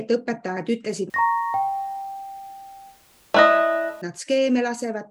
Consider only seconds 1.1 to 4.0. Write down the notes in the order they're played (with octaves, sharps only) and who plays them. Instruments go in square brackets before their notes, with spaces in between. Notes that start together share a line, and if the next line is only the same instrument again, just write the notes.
[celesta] A#5 C#6 A#6
G5
[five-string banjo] A3 E4 D#5 [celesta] D5 F#6 A#6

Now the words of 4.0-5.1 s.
nad skeeme lasevad